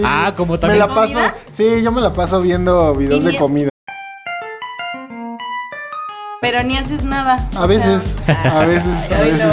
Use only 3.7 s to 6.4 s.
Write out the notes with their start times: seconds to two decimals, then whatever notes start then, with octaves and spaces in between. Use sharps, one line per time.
3.88 G5
4.27 F5
4.42 A4
4.62 B5
4.79 F5
4.94 C4
5.10 A#3
5.40 B5
5.72 D5
5.92 D#6
6.09 G#4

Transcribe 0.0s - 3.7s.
Ah, como Me también- la paso. ¿Comida? Sí, yo me la paso viendo Y videos de comida.